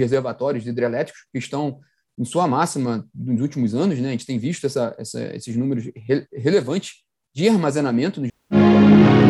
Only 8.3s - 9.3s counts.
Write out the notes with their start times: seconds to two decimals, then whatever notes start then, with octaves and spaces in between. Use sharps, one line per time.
8.50 G#2 D#3 G#3 C#4 F4
8.97 B2 G#3 D#4 F#4